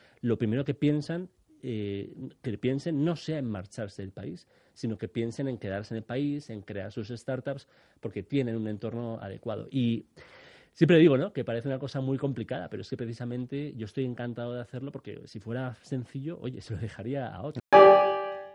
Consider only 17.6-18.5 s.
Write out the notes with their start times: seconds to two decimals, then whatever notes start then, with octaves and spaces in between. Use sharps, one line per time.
17.73 G4 D5 G#5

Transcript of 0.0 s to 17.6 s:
lo primero que piensan eh, que piensen no sea en marcharse del país, sino que piensen en quedarse en el país, en crear sus startups, porque tienen un entorno adecuado. Y Siempre digo, ¿no? Que parece una cosa muy complicada, pero es que precisamente yo estoy encantado de hacerlo porque si fuera sencillo, oye, se lo dejaría a otro.